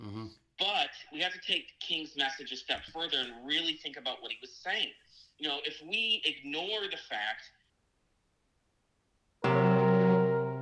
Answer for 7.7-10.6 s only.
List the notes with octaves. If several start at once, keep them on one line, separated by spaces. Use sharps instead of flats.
C3 F#3 A#4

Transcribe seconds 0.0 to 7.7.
Mm-hmm. But we have to take King's message a step further and really think about what he was saying. You know, if we ignore the fact